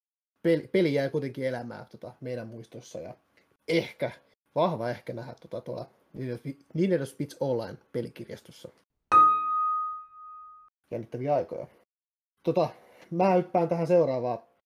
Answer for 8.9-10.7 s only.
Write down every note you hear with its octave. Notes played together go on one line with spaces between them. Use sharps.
D#6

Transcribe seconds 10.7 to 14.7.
Jännittäviä aikoja. Tota, mä hyppään tähän seuraavaan